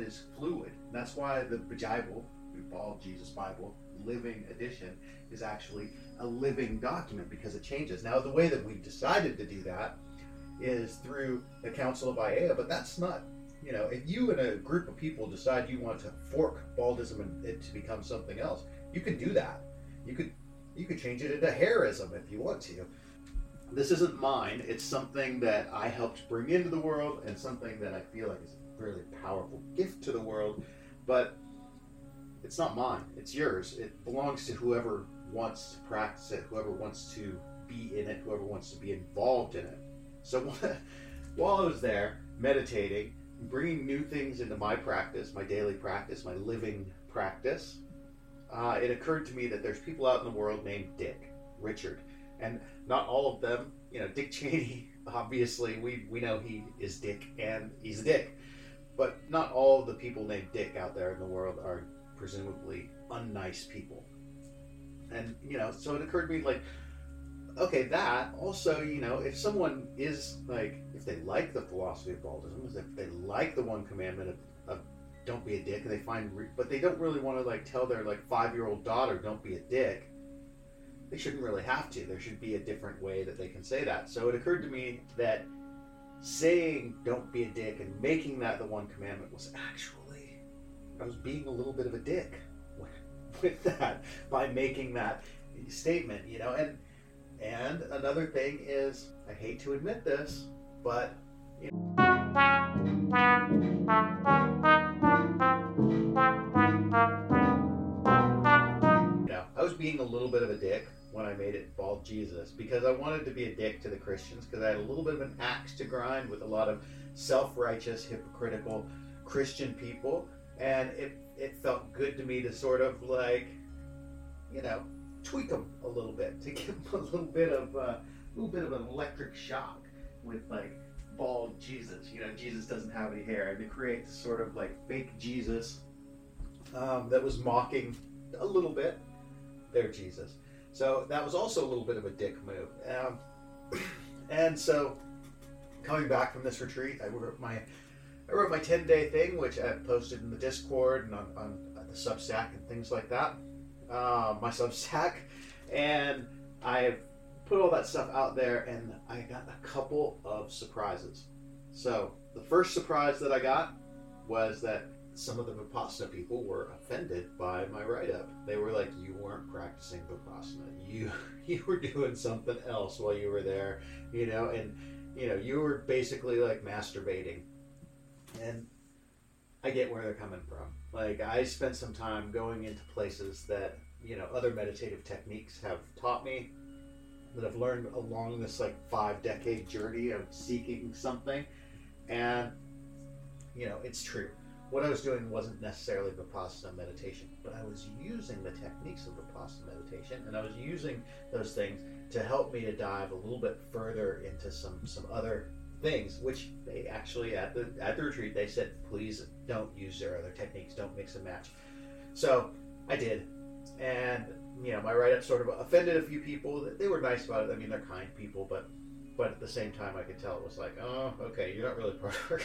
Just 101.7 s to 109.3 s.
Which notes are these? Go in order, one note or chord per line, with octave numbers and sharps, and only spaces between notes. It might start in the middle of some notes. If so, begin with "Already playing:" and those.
Already playing: G#2 F3 G#3
F2 C3 F3 G#3 F#4
C#4
G#1 G2 D#3 G3
B3
G1 F#2 D3 F3 G#3
A3
D#2 D#3 G3 B3 C#4
D#4
G#2 F3 A#3 C#4 D4 E4
C4
C#2 C3 E3 A3
C4
G#1 G#2 E3 B3
A#3
F1 D#2 D3 G3 B3 C4
C2 B2 G#3 B3 C4
D4
A1 G2 D3 F3 D#4